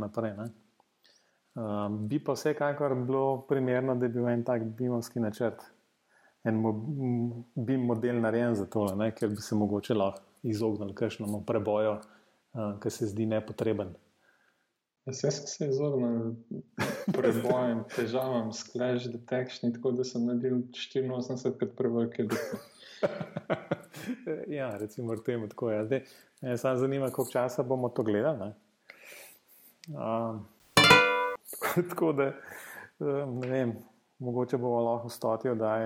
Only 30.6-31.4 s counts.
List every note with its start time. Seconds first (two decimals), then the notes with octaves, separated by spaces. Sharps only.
30.77 D5
30.84 F5
30.90 B4